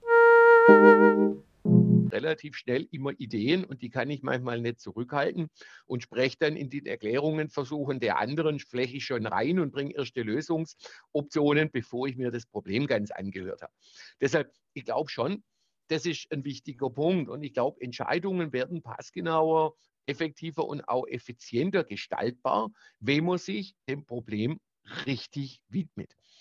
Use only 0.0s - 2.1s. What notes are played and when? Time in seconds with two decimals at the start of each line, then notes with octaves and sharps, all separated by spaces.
0.05 A#4
0.68 G#3 D#4 G4
1.65 B2 F3 G#3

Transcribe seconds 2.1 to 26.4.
relativ schnell immer Ideen und die kann ich manchmal nicht zurückhalten und spreche dann in den Erklärungen versuchen der anderen fläche ich schon rein und bringe erste Lösungsoptionen, bevor ich mir das Problem ganz angehört habe. Deshalb, ich glaube schon, das ist ein wichtiger Punkt. Und ich glaube, Entscheidungen werden passgenauer, effektiver und auch effizienter gestaltbar, wenn man sich dem Problem richtig widmet.